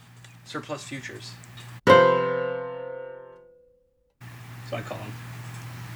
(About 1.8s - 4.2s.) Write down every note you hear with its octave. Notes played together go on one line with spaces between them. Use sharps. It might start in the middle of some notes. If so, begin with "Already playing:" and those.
C3 F3 B4 C5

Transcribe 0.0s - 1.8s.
Surplus futures.